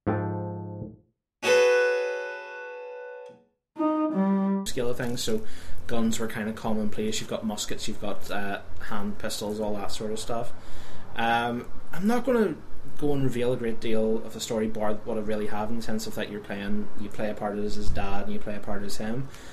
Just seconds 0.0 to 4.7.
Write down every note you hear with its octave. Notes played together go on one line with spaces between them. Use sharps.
G#2 F3 A4 G5 A5
C#4 F#4 G#4 A4 B4
D#4
G3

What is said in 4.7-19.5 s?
scale of things. So guns were kind of commonplace. You've got muskets, you've got uh, hand pistols, all that sort of stuff. Um, I'm not going to go and reveal a great deal of the story bar what I really have in the sense of that you're playing you play a part as his dad and you play a part as him